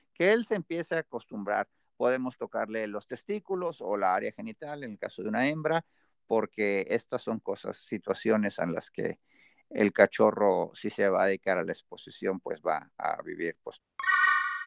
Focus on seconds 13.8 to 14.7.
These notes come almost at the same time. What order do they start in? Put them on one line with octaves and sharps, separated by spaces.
C#6 A#6 F#6 D6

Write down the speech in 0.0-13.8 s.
que él se empiece a acostumbrar. Podemos tocarle los testículos o la área genital en el caso de una hembra, porque estas son cosas, situaciones en las que el cachorro, si se va a dedicar a la exposición, pues va a vivir pues